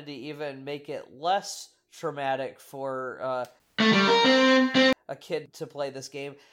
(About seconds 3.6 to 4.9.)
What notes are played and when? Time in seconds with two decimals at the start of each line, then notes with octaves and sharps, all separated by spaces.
3.80 A3
3.93 G3
4.08 A#4
4.24 C4
4.75 C4